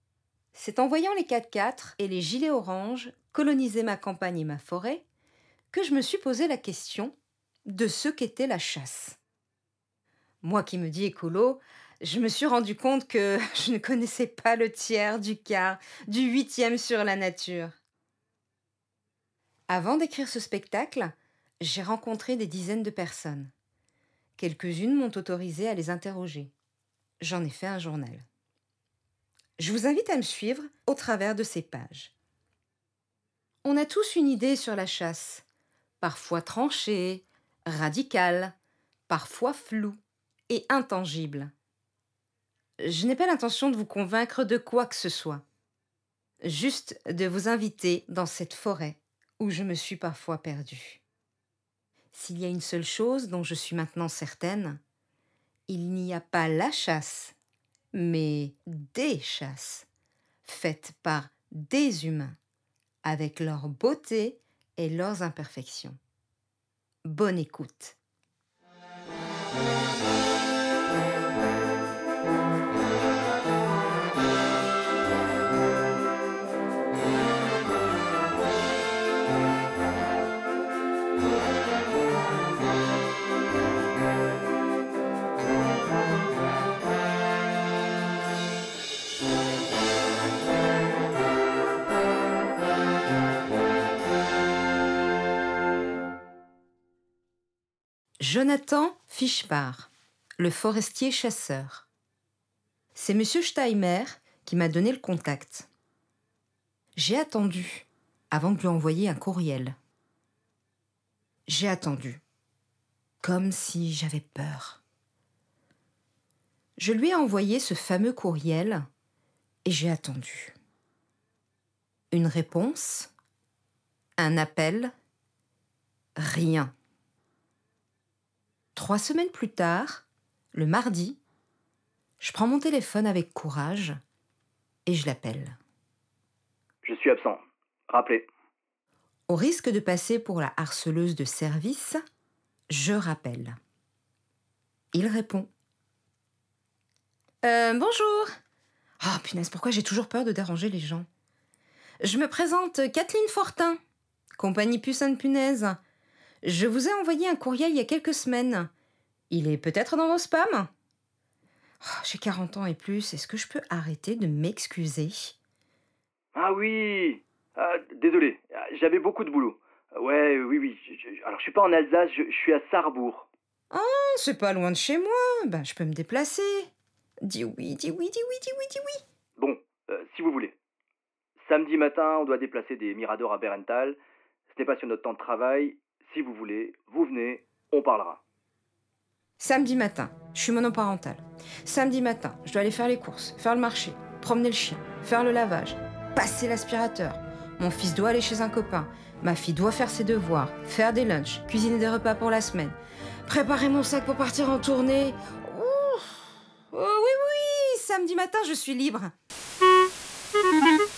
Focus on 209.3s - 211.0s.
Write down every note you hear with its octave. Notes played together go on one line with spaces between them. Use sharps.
F#4
G#4
F#4
D#4
C#4
E4
D#4
G#4